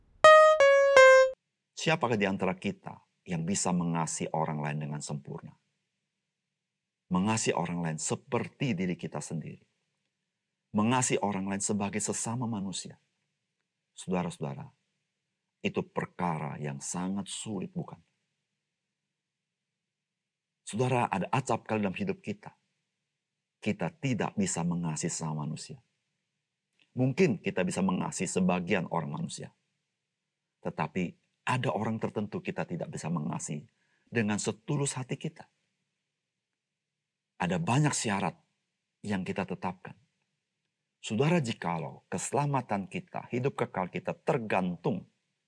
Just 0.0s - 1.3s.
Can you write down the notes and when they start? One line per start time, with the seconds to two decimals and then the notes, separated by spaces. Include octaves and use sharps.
0.24 D#5
0.60 C#5
0.97 C5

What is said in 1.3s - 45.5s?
siapakah di antara kita yang bisa mengasihi orang lain dengan sempurna. Mengasihi orang lain seperti diri kita sendiri. mengasihi orang lain sebagai sesama manusia. Saudara-saudara, itu perkara yang sangat sulit bukan? Saudara, ada acap kali dalam hidup kita. Kita tidak bisa mengasihi sama manusia. Mungkin kita bisa mengasihi sebagian orang manusia. Tetapi ada orang tertentu kita tidak bisa mengasihi dengan setulus hati kita. Ada banyak syarat yang kita tetapkan. Saudara, jikalau keselamatan kita, hidup kekal kita tergantung